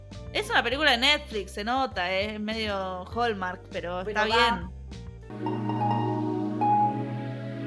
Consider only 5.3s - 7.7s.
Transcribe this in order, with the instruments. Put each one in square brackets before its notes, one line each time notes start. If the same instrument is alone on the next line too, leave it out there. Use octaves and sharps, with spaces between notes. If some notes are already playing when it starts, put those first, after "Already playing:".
Already playing: [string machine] A#2 G#3 D#4 F#4
[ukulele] A#5
A#5
G#5
A#5
[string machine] B2 G#3 C#4 E4 [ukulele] G#5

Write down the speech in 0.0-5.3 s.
Es una película de Netflix, se nota, ¿eh? es medio Hallmark, pero, Pero está va- bien.